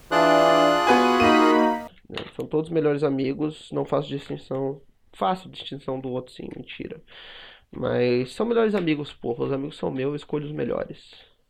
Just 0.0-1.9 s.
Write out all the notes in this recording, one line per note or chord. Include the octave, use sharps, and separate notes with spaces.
E3 D4 F4 G#4 F#6
B3 F#4 B4 G#5
A#3 D#4 B5 D#7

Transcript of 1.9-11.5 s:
Né? São todos melhores amigos. Não faço distinção. Faço distinção do outro, sim, mentira. Mas são melhores amigos, porra. Os amigos são meus, eu escolho os melhores.